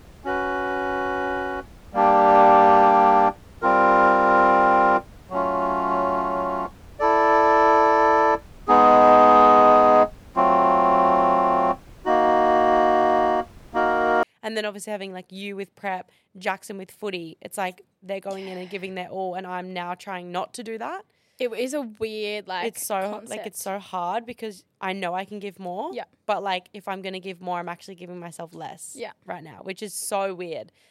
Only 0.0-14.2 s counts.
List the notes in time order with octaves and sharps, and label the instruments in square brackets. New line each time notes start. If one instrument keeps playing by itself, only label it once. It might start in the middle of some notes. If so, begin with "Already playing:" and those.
[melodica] C#4 F#4 B4
G3 A#3 D4 G4
G3 C4 F4 A#4
F#3 A3 C#4 F4
E4 A4 D5
G#3 B3 D#4 G#4
F#3 A3 C4 F4
A#3 D#4 F#4
A#3 D#4 F#4 A#4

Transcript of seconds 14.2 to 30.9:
And then obviously having like you with prep, Jackson with footy, it's like they're going in and giving their all, and I'm now trying not to do that. It is a weird like it's so like it's so hard because I know I can give more. Yeah. But like if I'm gonna give more, I'm actually giving myself less. Yeah. Right now, which is so weird.